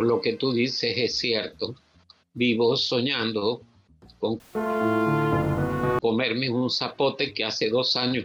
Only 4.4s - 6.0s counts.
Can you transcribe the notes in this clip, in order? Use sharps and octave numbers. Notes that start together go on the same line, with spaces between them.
A3 F4
A2
D3
F#1
B3 F#4
B2